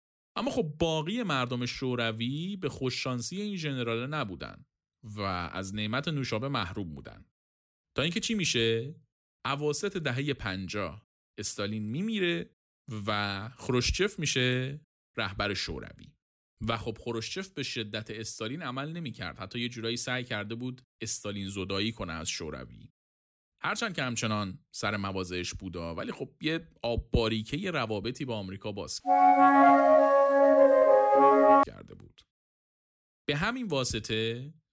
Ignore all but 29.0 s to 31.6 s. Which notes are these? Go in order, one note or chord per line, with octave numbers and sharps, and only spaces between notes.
C#4 F#5
C#4
D#5
F5
C#4
D#5
C#4 C#5
C#4
D#5
C5 C#5
D#5
G#4 C#5
C#5
C#4
C#5
D#5
C#4